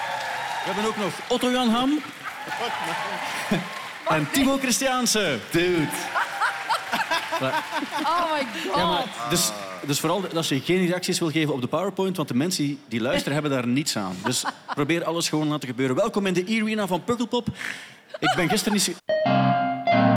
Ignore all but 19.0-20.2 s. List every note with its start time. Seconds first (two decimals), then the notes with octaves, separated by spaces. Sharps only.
19.09 D#5
19.26 C3 G3 C4 F5
19.87 F5
19.91 A#2 G3 C4 D#5